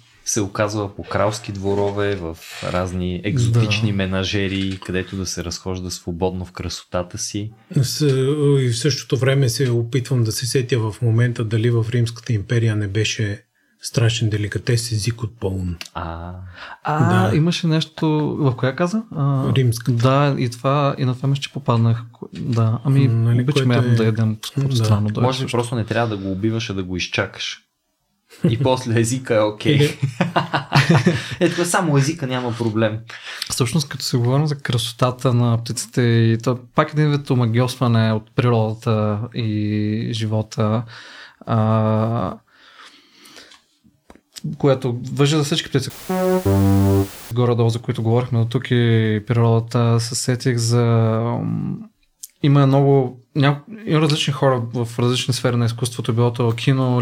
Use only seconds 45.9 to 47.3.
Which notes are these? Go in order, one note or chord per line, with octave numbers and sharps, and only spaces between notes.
F#3
G2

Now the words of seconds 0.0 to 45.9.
се оказва по кралски дворове, в разни екзотични да. менажери, където да се разхожда свободно в красотата си. И в същото време се опитвам да се сетя в момента дали в Римската империя не беше страшен деликатес език от пълн. А, а да. имаше нещо, в коя каза? А, Римската. Да, и това, и на това мисля, че попаднах. Да, ами нали, обичаме е... да ядем да. странно. Да Може би просто не трябва да го убиваш, а да го изчакаш. И после езика е окей. Okay. Ето само езика няма проблем. Всъщност, като се говорим за красотата на птиците и то пак един вид омагиосване от природата и живота, а, което въжи за всички птици